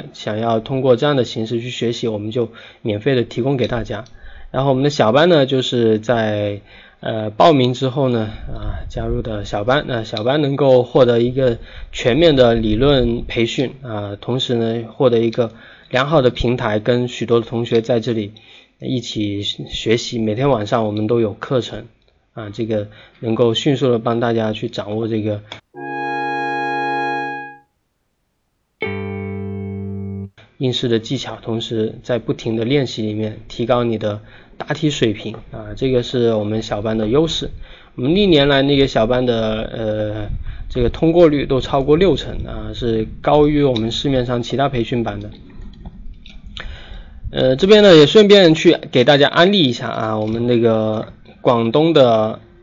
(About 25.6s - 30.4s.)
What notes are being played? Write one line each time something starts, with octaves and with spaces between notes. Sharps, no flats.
C#3 F4 A#4 G#5
G2 G4 A4